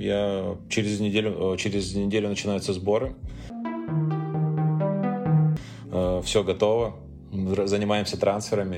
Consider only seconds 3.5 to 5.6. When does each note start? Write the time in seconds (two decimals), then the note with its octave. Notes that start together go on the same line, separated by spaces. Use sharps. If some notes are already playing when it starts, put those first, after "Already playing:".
Already playing: A#3
3.65 E4
3.88 D#3
4.11 G4
4.34 D#3
4.57 D#3
4.80 G3
5.03 B3
5.26 D#3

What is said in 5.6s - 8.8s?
Э, Все готово. Занимаемся трансферами.